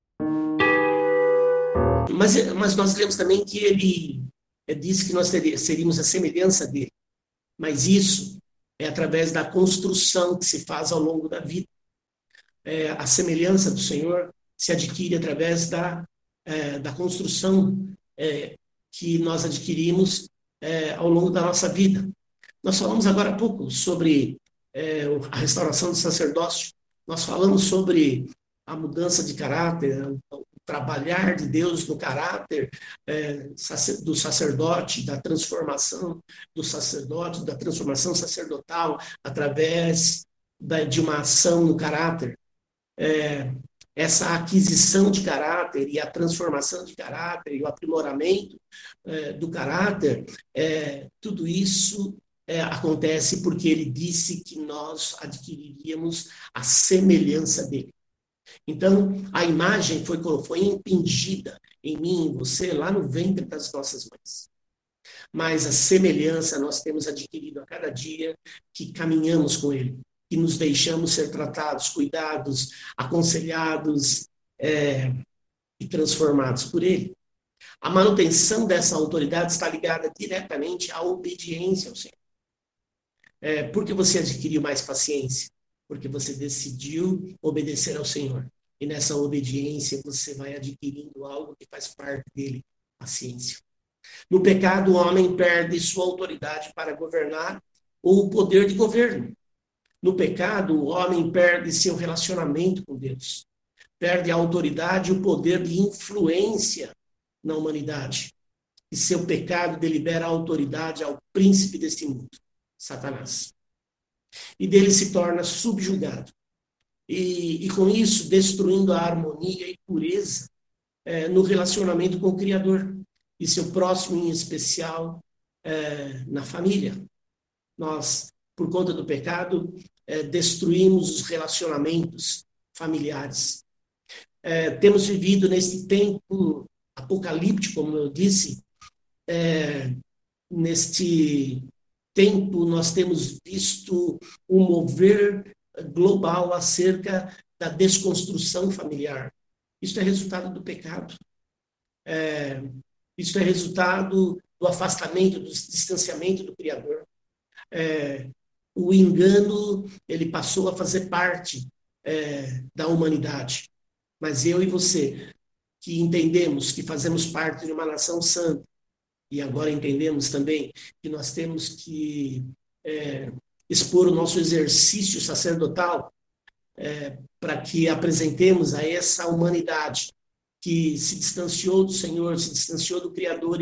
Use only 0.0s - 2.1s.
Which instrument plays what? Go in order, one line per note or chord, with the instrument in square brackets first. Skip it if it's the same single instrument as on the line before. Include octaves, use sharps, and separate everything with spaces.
[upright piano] D#3
[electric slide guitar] G4 G#4 [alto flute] B4
[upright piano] D#1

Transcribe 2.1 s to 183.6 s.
mas, mas nós lemos também que ele é, disse que nós seríamos a semelhança dele. Mas isso é através da construção que se faz ao longo da vida. É, a semelhança do Senhor se adquire através da, é, da construção é, que nós adquirimos é, ao longo da nossa vida. Nós falamos agora há pouco sobre é, a restauração do sacerdócio, nós falamos sobre a mudança de caráter, trabalhar de Deus no caráter é, do sacerdote, da transformação do sacerdote, da transformação sacerdotal através da, de uma ação no caráter. É, essa aquisição de caráter e a transformação de caráter e o aprimoramento é, do caráter, é, tudo isso é, acontece porque ele disse que nós adquiriríamos a semelhança dele. Então, a imagem foi, foi impingida em mim, em você, lá no ventre das nossas mães. Mas a semelhança nós temos adquirido a cada dia que caminhamos com Ele, que nos deixamos ser tratados, cuidados, aconselhados é, e transformados por Ele. A manutenção dessa autoridade está ligada diretamente à obediência ao Senhor. É, por que você adquiriu mais paciência? Porque você decidiu obedecer ao Senhor. E nessa obediência você vai adquirindo algo que faz parte dele, a ciência. No pecado, o homem perde sua autoridade para governar ou o poder de governo. No pecado, o homem perde seu relacionamento com Deus. Perde a autoridade e o poder de influência na humanidade. E seu pecado delibera a autoridade ao príncipe deste mundo. Satanás. E dele se torna subjugado. E, e com isso, destruindo a harmonia e pureza é, no relacionamento com o Criador e seu próximo, em especial, é, na família. Nós, por conta do pecado, é, destruímos os relacionamentos familiares. É, temos vivido nesse tempo apocalíptico, como eu disse, é, neste tempo nós temos visto um mover global acerca da desconstrução familiar. Isso é resultado do pecado. É, isso é resultado do afastamento, do distanciamento do Criador. É, o engano ele passou a fazer parte é, da humanidade. Mas eu e você, que entendemos que fazemos parte de uma nação santa, e agora entendemos também que nós temos que é, expor o nosso exercício sacerdotal é, para que apresentemos a essa humanidade que se distanciou do Senhor, se distanciou do Criador